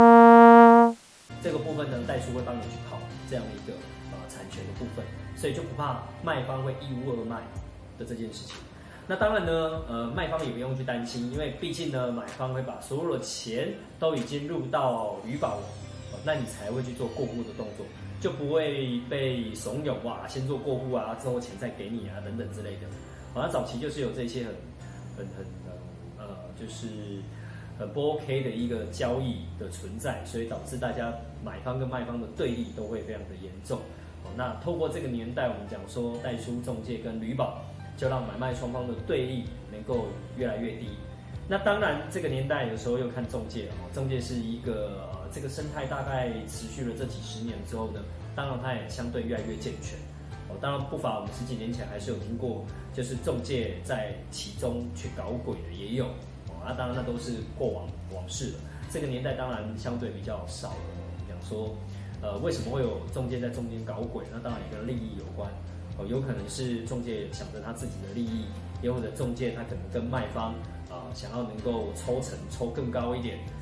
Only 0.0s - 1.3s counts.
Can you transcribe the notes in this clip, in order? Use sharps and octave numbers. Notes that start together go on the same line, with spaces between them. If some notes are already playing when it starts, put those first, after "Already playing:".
Already playing: A#3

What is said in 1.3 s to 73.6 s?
这个部分呢，代书会帮你去跑这样的一个呃产权的部分，所以就不怕卖方会一屋二卖的这件事情。那当然呢，呃，卖方也不用去担心，因为毕竟呢，买方会把所有的钱都已经入到余保了，那你才会去做过户的动作，就不会被怂恿哇，先做过户啊，之后钱再给你啊等等之类的。好，像早期就是有这些很很很呃，就是。很不 OK 的一个交易的存在，所以导致大家买方跟卖方的对立都会非常的严重。哦，那透过这个年代，我们讲说代书中介跟旅保，就让买卖双方的对立能够越来越低。那当然，这个年代有时候又看中介哦，中介是一个，这个生态大概持续了这几十年之后呢，当然它也相对越来越健全哦。当然不乏我们十几年前还是有听过，就是中介在其中去搞鬼的也有。那当然那都是过往往事了。这个年代当然相对比较少了。讲说，呃，为什么会有中介在中间搞鬼？那当然也跟利益有关哦，有可能是中介想着他自己的利益，也或者中介他可能跟卖方。啊，想要能够抽成抽更高一点，